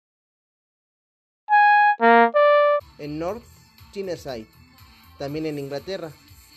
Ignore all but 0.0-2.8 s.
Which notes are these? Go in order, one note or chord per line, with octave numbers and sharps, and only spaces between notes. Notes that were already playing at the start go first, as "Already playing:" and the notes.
G#5
A#3
D5